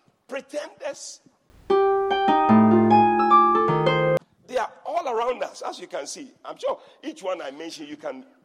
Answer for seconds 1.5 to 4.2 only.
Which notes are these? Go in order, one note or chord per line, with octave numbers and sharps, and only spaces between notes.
G4
G5
D#4
A2
F4
G#5
E6
D6
A4
D#3
C5